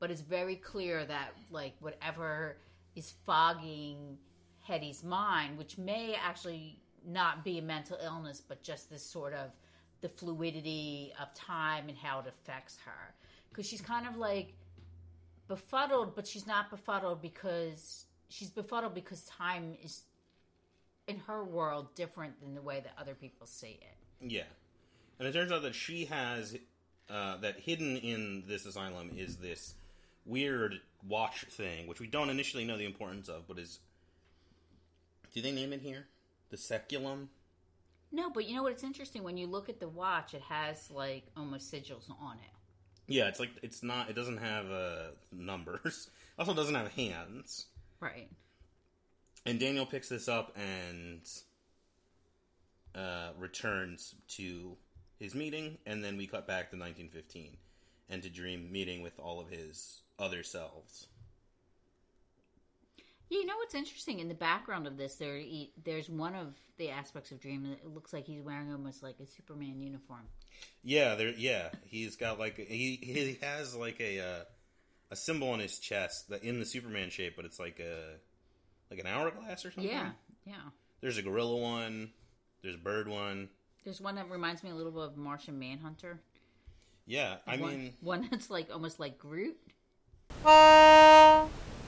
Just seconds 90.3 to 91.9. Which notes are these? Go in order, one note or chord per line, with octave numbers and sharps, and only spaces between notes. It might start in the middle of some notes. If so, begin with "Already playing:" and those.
D#4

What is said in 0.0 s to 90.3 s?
But it's very clear that like whatever is fogging Hettie's mind, which may actually not be a mental illness, but just this sort of the fluidity of time and how it affects her, because she's kind of like befuddled, but she's not befuddled because she's befuddled because time is in her world different than the way that other people see it. Yeah, and it turns out that she has uh, that hidden in this asylum is this weird watch thing, which we don't initially know the importance of, but is. Do they name it here? The seculum. No, but you know what? It's interesting when you look at the watch; it has like almost sigils on it. Yeah, it's like it's not. It doesn't have uh, numbers. Also, doesn't have hands. Right. And Daniel picks this up and uh, returns to his meeting, and then we cut back to 1915 and to Dream meeting with all of his other selves. Yeah, you know what's interesting in the background of this? There, he, there's one of the aspects of Dream. that It looks like he's wearing almost like a Superman uniform. Yeah, there. Yeah, he's got like he he has like a uh, a symbol on his chest that in the Superman shape, but it's like a like an hourglass or something. Yeah, yeah. There's a gorilla one. There's a bird one. There's one that reminds me a little bit of Martian Manhunter. Yeah, I one, mean, one that's like almost like Groot.